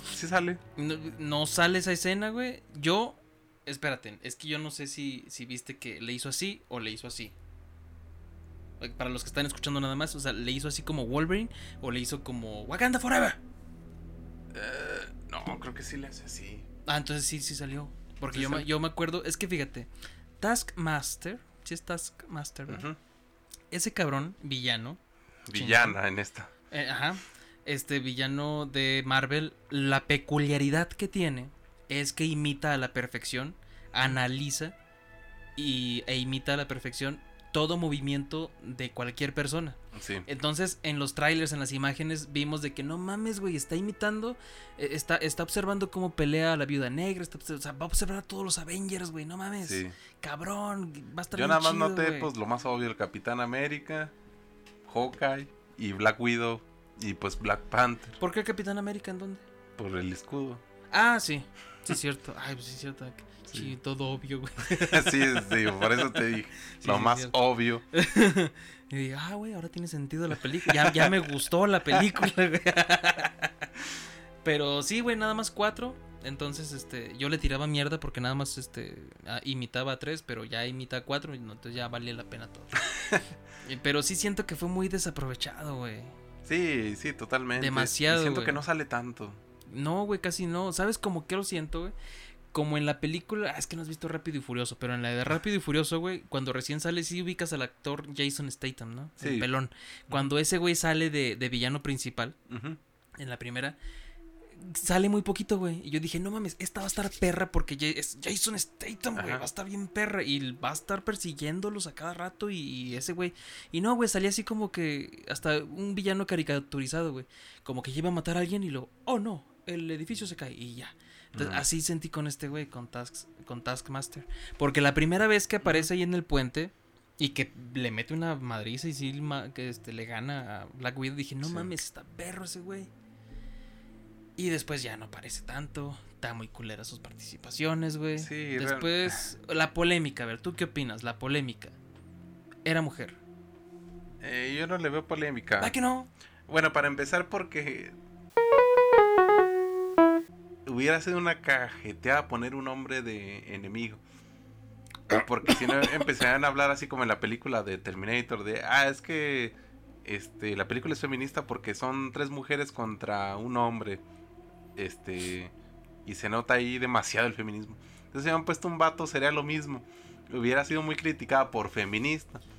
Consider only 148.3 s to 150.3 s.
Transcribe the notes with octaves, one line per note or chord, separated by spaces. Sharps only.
A#4
C#5
B4
B4
A#4
G#4
F#4
G#4
F#4
E4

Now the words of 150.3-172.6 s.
hubiera sido una cajeteada poner un nombre de enemigo. Porque si no empezarían a hablar así como en la película de Terminator, de, ah, es que este, la película es feminista porque son tres mujeres contra un hombre. Este, Y se nota ahí demasiado el feminismo. Entonces, si me han puesto un vato, sería lo mismo. Hubiera sido muy criticada por feminista.